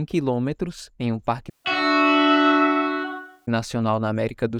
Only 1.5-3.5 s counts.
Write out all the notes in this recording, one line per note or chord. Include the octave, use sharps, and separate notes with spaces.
D4 F#4 E5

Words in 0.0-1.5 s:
quilômetros em um parque